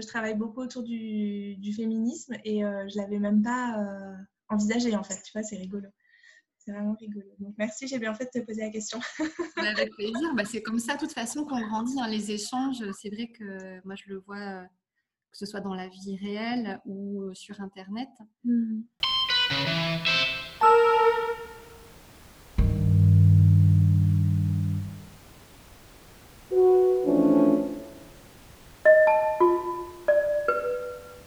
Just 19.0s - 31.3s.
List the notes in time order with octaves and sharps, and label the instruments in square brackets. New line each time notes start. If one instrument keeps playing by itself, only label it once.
[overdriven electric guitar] C6
B4
C#3
E3
C5 E5
[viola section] A#4 [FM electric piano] A5 E6
[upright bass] G2 D#3
[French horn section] F#4 B4
E3 F3 A3 C#4 D4
[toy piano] D#5
A5
F4
D5
B4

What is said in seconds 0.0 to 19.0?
je travaille beaucoup autour du, du féminisme et je l'avais même pas envisagé en fait. Tu vois, c'est rigolo. C'est vraiment rigolo. Donc, merci, j'ai bien fait de te poser la question. Avec plaisir. Bah, c'est comme ça, de toute façon, qu'on grandit. Hein, les échanges, c'est vrai que moi, je le vois, euh, que ce soit dans la vie réelle ou euh, sur Internet. Mmh.